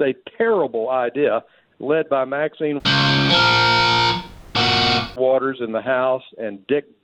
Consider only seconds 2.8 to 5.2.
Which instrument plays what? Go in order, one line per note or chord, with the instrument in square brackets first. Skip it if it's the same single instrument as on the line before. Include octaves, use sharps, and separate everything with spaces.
[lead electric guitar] C#2
F3 A#4
A#2 F#4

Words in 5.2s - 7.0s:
Waters in the House and Dick